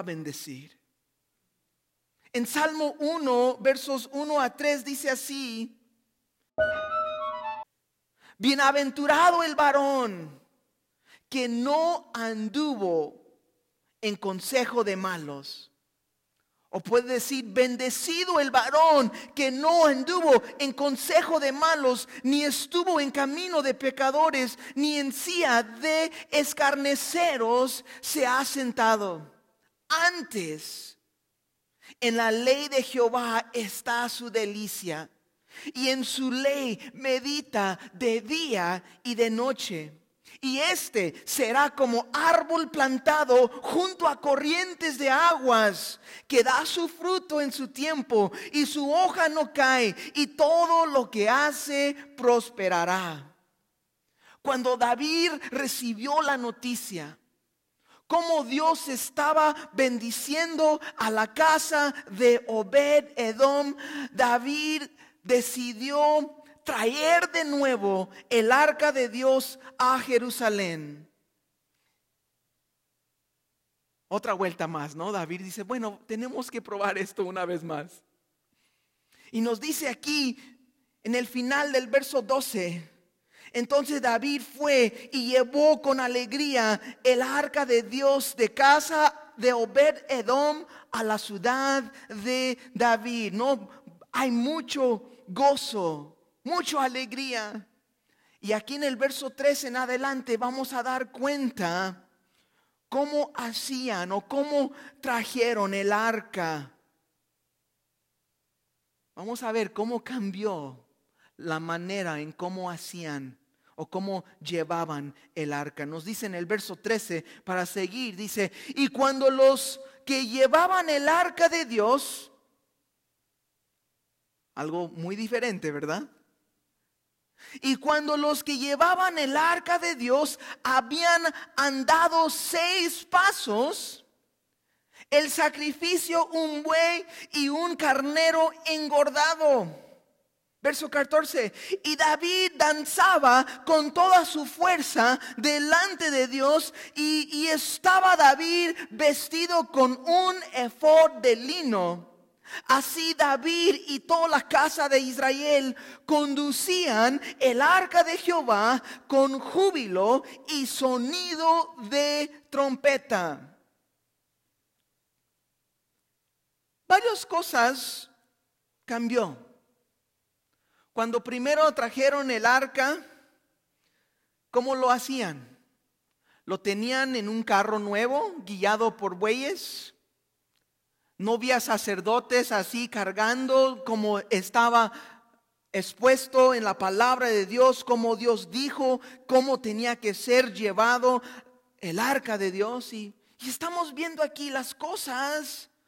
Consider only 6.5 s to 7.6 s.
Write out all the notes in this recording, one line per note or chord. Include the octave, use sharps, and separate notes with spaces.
D#5 F#6
D#6
E6
D#6
C#6
B5
A5